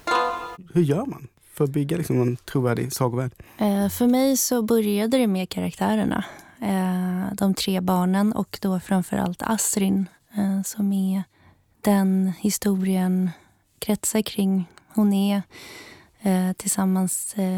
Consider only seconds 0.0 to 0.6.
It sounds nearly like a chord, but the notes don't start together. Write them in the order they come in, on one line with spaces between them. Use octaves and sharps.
F4 B3 F3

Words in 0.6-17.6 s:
hur gör man för att bygga liksom en trovärdig sagovärld? Uh, eh, för mig så började det med karaktärerna. Uh, de tre barnen och då framförallt Asrin uh, som är den historien kretsar kring. Hon är tillsammans